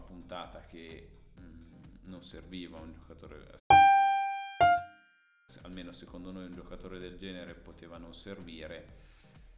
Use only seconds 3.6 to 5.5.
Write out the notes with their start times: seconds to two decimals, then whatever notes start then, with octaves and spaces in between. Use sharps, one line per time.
3.70 G5
4.61 F5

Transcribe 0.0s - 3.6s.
puntata che mh, mm, non serviva un giocatore,